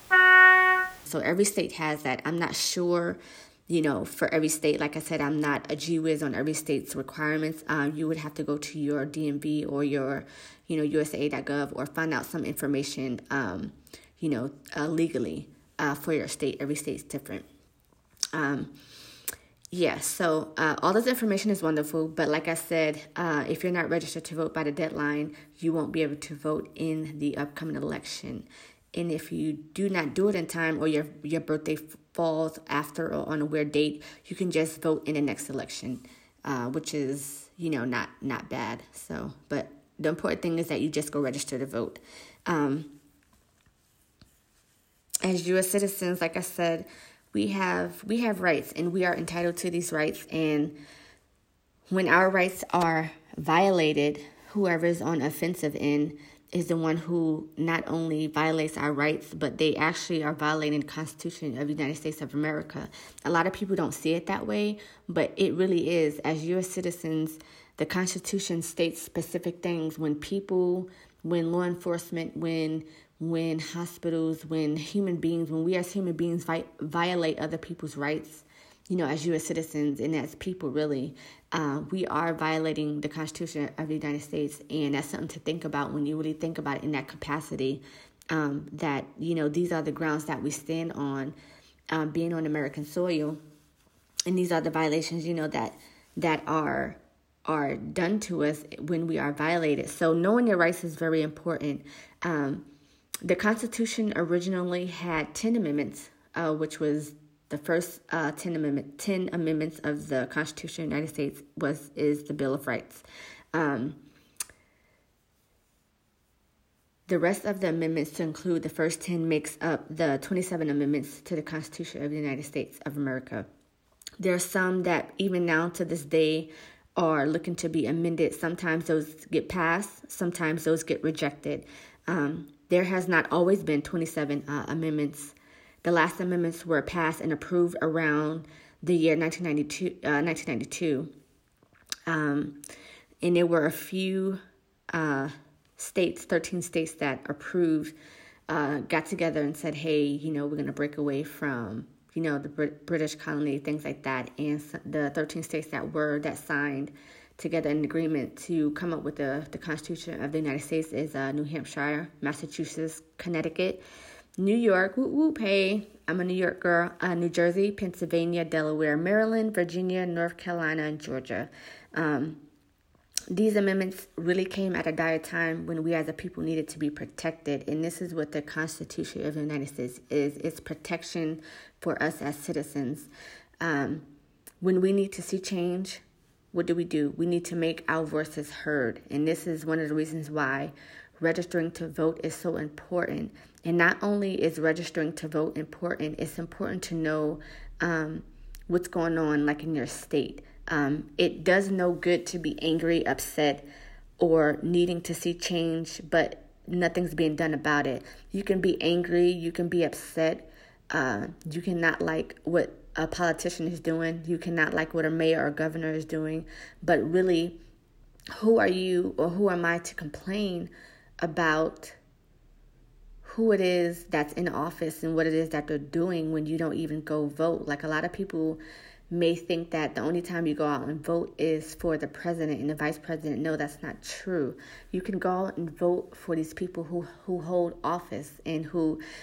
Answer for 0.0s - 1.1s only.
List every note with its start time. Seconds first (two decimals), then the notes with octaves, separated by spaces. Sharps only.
0.13 F#4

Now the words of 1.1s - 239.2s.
So every state has that. I'm not sure, you know, for every state. Like I said, I'm not a G whiz on every state's requirements. Um, you would have to go to your DMV or your, you know, USA.gov or find out some information, um, you know, uh, legally uh, for your state. Every state's different. Um, yeah, so uh, all this information is wonderful, but like I said, uh, if you're not registered to vote by the deadline, you won't be able to vote in the upcoming election. And if you do not do it in time or your, your birthday falls after or on a weird date, you can just vote in the next election, uh, which is, you know, not, not bad. So, but the important thing is that you just go register to vote. Um, as U.S. citizens, like I said, we have we have rights and we are entitled to these rights and when our rights are violated whoever is on offensive end is the one who not only violates our rights but they actually are violating the constitution of the united states of america a lot of people don't see it that way but it really is as u.s citizens the constitution states specific things when people when law enforcement when when hospitals, when human beings, when we as human beings vi- violate other people's rights, you know, as U.S. citizens and as people, really, uh, we are violating the Constitution of the United States, and that's something to think about when you really think about it in that capacity. Um, that you know, these are the grounds that we stand on, um, being on American soil, and these are the violations, you know, that that are are done to us when we are violated. So knowing your rights is very important. Um, the Constitution originally had 10 amendments, uh, which was the first uh, 10, amendment, 10 amendments of the Constitution of the United States was is the Bill of Rights. Um, the rest of the amendments to include the first 10 makes up the 27 amendments to the Constitution of the United States of America. There are some that even now to this day are looking to be amended. Sometimes those get passed, sometimes those get rejected. Um, there has not always been 27 uh, amendments. The last amendments were passed and approved around the year 1992. Uh, 1992. Um, and there were a few uh, states, 13 states that approved, uh, got together and said, hey, you know, we're going to break away from, you know, the Brit- British colony, things like that. And the 13 states that were, that signed together an agreement to come up with the, the Constitution of the United States is uh, New Hampshire, Massachusetts, Connecticut, New York, whoop whoop, hey, I'm a New York girl, uh, New Jersey, Pennsylvania, Delaware, Maryland, Virginia, North Carolina, and Georgia. Um, these amendments really came at a dire time when we as a people needed to be protected. And this is what the Constitution of the United States is it's protection for us as citizens. Um, when we need to see change, what do we do? We need to make our voices heard. And this is one of the reasons why registering to vote is so important. And not only is registering to vote important, it's important to know um, what's going on, like in your state. Um, it does no good to be angry, upset, or needing to see change, but nothing's being done about it. You can be angry, you can be upset, uh, you cannot like what a politician is doing. You cannot like what a mayor or governor is doing. But really, who are you or who am I to complain about who it is that's in office and what it is that they're doing when you don't even go vote? Like a lot of people may think that the only time you go out and vote is for the president and the vice president. No, that's not true. You can go out and vote for these people who, who hold office and who